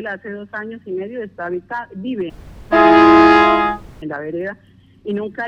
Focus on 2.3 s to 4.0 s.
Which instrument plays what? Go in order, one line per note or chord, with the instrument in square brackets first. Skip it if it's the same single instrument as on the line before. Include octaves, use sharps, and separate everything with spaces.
[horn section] G#3 F4 G#4 [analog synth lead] E4